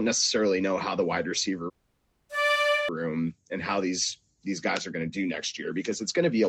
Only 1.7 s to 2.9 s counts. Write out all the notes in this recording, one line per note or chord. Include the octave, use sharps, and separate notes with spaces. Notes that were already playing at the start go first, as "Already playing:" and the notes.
D5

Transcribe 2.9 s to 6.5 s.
room and how these these guys are going to do next year because it's going to be a